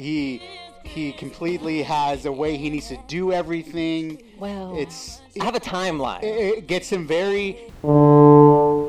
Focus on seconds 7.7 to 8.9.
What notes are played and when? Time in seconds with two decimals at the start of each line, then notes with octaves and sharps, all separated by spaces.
7.84 D3